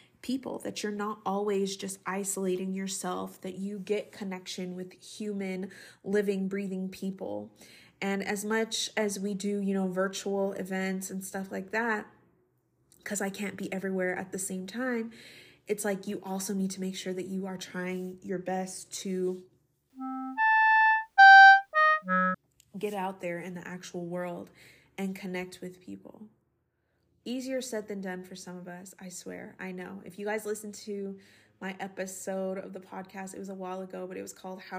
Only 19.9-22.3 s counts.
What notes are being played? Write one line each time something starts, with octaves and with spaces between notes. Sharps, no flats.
C4
A5
G5
D#5
F#3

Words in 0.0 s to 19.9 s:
people, that you're not always just isolating yourself, that you get connection with human, living, breathing people. And as much as we do, you know, virtual events and stuff like that, because I can't be everywhere at the same time, it's like you also need to make sure that you are trying your best to